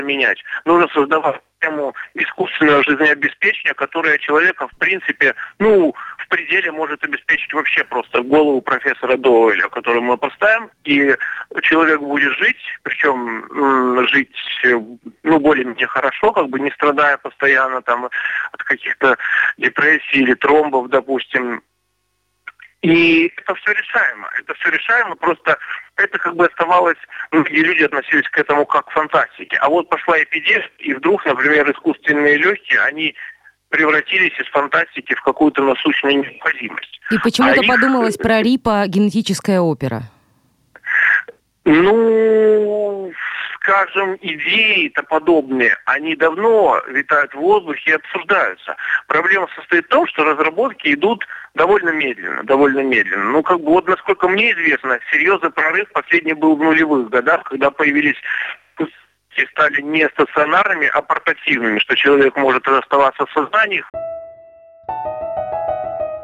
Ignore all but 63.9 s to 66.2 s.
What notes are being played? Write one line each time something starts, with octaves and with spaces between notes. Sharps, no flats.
E5
F#5 A5
D#5
E5
D#5 F#5
E5 G#5
D#5 F#5
E5
D#5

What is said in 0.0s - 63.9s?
менять. Нужно создавать тему искусственного жизнеобеспечения, которое человека, в принципе, ну, в пределе может обеспечить вообще просто голову профессора Доуэля, которую мы поставим, и человек будет жить, причем жить, ну, более-менее хорошо, как бы не страдая постоянно там от каких-то депрессий или тромбов, допустим, и это все решаемо. Это все решаемо, просто это как бы оставалось, многие люди относились к этому как к фантастике. А вот пошла эпидемия, и вдруг, например, искусственные легкие, они превратились из фантастики в какую-то насущную необходимость. И почему-то а подумалось их... про Рипа генетическая опера. Ну, скажем, идеи-то подобные, они давно витают в воздухе и обсуждаются. Проблема состоит в том, что разработки идут довольно медленно, довольно медленно. Ну, как бы вот, насколько мне известно, серьезный прорыв последний был в нулевых годах, когда появились стали не стационарными, а портативными, что человек может оставаться в сознании,